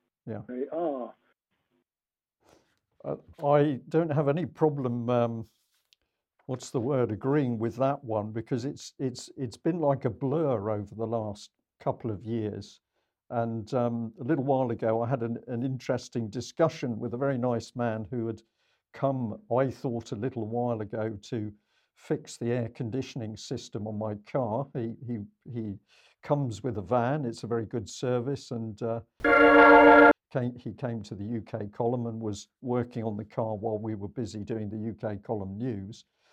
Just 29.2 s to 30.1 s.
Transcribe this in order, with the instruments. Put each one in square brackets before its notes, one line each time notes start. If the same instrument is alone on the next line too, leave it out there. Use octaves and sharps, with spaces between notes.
[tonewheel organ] D4 A#4 C#5 F5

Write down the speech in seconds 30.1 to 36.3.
came, he came to the UK column and was working on the car while we were busy doing the UK column news.